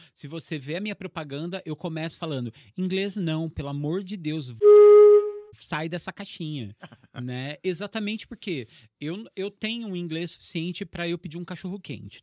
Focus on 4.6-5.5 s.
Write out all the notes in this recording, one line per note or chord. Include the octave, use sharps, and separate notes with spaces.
G#4